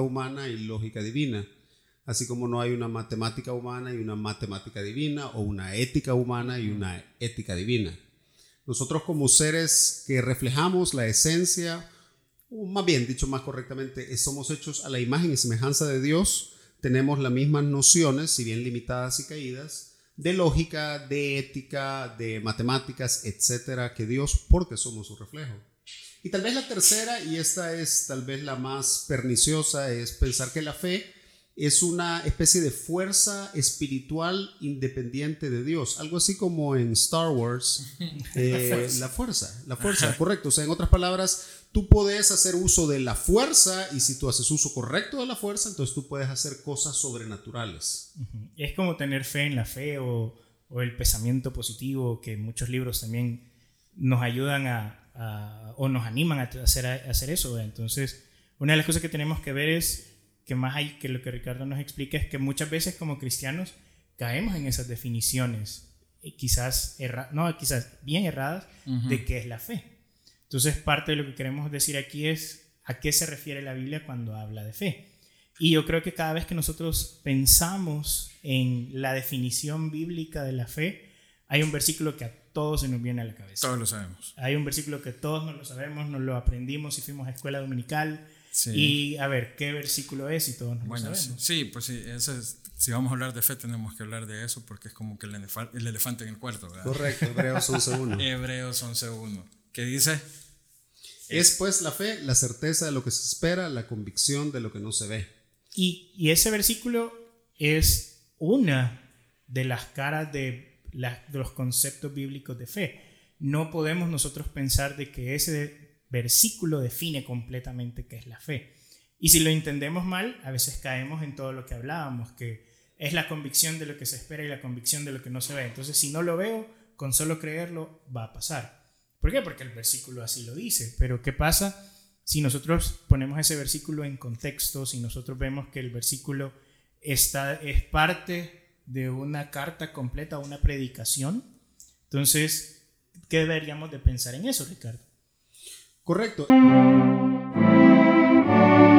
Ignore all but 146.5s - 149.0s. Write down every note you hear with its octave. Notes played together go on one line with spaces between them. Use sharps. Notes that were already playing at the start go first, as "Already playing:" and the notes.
Already playing: C4
C3 G3
A2 E3 G3 C4 E4
A2 F#3 A3 D4 F#4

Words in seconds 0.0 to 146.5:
humana y lógica divina. Así como no hay una matemática humana y una matemática divina, o una ética humana y una ética divina. Nosotros como seres que reflejamos la esencia, o más bien dicho más correctamente, somos hechos a la imagen y semejanza de Dios, tenemos las mismas nociones, si bien limitadas y caídas, de lógica, de ética, de matemáticas, etcétera, que Dios, porque somos su reflejo. Y tal vez la tercera, y esta es tal vez la más perniciosa, es pensar que la fe es una especie de fuerza espiritual independiente de Dios, algo así como en Star Wars, eh, la fuerza, la fuerza, correcto. O sea, en otras palabras, tú puedes hacer uso de la fuerza y si tú haces uso correcto de la fuerza, entonces tú puedes hacer cosas sobrenaturales. Es como tener fe en la fe o, o el pensamiento positivo, que muchos libros también nos ayudan a, a- o nos animan a hacer, a hacer eso. Entonces, una de las cosas que tenemos que ver es que más hay que lo que Ricardo nos explica es que muchas veces como cristianos caemos en esas definiciones, eh, quizás, erra- no, quizás bien erradas, de qué es la fe. Entonces, parte de lo que queremos decir aquí es a qué se refiere la Biblia cuando habla de fe. Y yo creo que cada vez que nosotros pensamos en la definición bíblica de la fe, hay un versículo que a todos se nos viene a la cabeza. Todos lo sabemos. Hay un versículo que todos nos lo sabemos, nos lo aprendimos y fuimos a escuela dominical. Sí. Y a ver, ¿qué versículo es? Y todos nos Bueno, lo sí, sabemos. sí, pues sí, eso es- si vamos a hablar de fe tenemos que hablar de eso porque es como que el, el elefante en el cuarto, ¿verdad? Correcto, Hebreos 11.1. Hebreos 11.1. ¿Qué dice? Es pues la fe, la certeza de lo que se espera, la convicción de lo que no se ve. Y, y ese versículo es una de las caras de, la- de los conceptos bíblicos de fe. No podemos nosotros pensar de que ese versículo define completamente qué es la fe. Y si lo entendemos mal, a veces caemos en todo lo que hablábamos, que es la convicción de lo que se espera y la convicción de lo que no se ve. Entonces, si no lo veo, con solo creerlo va a pasar. ¿Por qué? Porque el versículo así lo dice. Pero ¿qué pasa si nosotros ponemos ese versículo en contexto, si nosotros vemos que el versículo está, es parte de una carta completa, una predicación? Entonces, ¿qué deberíamos de pensar en eso, Ricardo? Correcto.